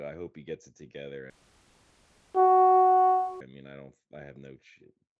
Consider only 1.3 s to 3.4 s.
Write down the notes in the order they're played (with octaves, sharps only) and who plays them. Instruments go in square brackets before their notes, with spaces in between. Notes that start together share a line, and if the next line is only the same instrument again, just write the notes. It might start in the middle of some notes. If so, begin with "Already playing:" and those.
[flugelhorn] F#4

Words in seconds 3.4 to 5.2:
I mean, I don't. I have no shit.